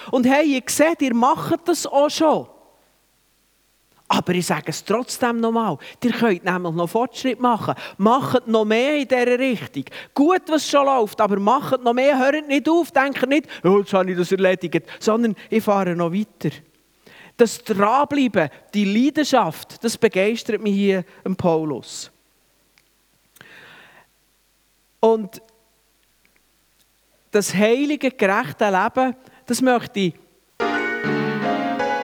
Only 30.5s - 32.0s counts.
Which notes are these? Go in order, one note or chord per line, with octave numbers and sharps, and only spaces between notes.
A#3 D4 F4 G4 G#4 A#4
F#6 A#6 C#7
D3 G#3 A3 F#4
A#3 C4 C#4 D#4 G#4 F5
B4 C#5 G#5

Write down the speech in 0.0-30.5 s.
Und hey, ihr seht, ihr macht das auch schon. Aber ich sage es trotzdem nochmal. Ihr könnt nämlich noch Fortschritt machen. Macht noch mehr in dieser Richtung. Gut, was schon läuft, aber macht noch mehr. Hört nicht auf. Denkt nicht, oh, jetzt habe ich das erledigt. Sondern ich fahre noch weiter. Das Dranbleiben, die Leidenschaft, das begeistert mich hier im Paulus. Und das heilige, gerechte Leben, das möchte ich